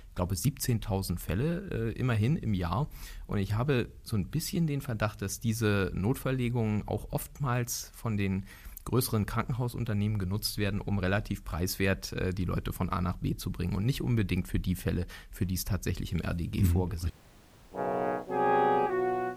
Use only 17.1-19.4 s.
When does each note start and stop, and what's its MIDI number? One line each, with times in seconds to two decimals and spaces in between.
17.75 18.18 35
17.75 18.18 42
17.75 18.18 49
18.29 18.85 48
18.29 18.85 54
18.29 18.85 55
18.29 18.85 59
18.29 18.85 67
18.29 18.85 68
18.89 19.30 47
18.89 19.30 54
18.89 19.30 65
18.89 19.30 66